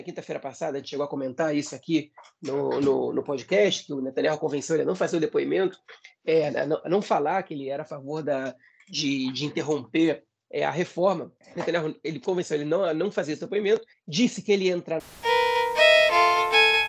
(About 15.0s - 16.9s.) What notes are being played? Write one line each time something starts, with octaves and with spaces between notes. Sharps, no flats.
A#4 B4
D#5 E5
F4 A4
A4 G#5